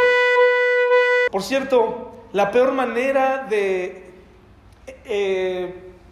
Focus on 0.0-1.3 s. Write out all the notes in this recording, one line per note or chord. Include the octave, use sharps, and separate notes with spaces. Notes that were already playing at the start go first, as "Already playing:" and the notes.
Already playing: B4
B4
B4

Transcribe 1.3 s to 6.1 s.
Por cierto, la peor manera de eh,